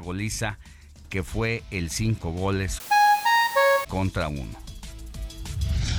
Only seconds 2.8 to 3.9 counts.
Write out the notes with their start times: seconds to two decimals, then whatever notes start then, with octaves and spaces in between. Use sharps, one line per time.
2.91 G#5
3.26 A#5
3.56 C#5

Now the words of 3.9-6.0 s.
contra uno.